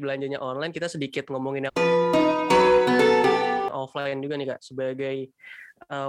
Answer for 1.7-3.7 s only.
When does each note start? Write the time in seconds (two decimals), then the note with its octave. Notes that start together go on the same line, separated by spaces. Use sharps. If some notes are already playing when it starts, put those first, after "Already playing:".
1.76 F3 B4
2.13 D#4
2.50 F#3 B4
2.87 B3
2.99 A4
3.24 B3 G4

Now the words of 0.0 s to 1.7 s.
belanjanya online, kita sedikit ngomongin